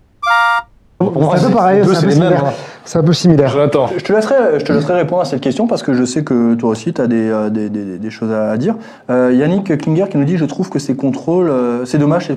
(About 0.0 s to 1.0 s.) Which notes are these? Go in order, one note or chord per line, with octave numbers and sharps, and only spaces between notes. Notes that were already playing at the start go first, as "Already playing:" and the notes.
F5 A#5 D6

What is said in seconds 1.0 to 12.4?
Moi, C'est un peu pareil, c'est un hein. C'est un peu similaire. Jonathan. Je te, laisserai, je te laisserai répondre à cette question parce que je sais que toi aussi tu as des, euh, des, des- des choses à dire. Euh, Yannick Klinger qui nous dit Je trouve que ces contrôles, euh, c'est dommage, ces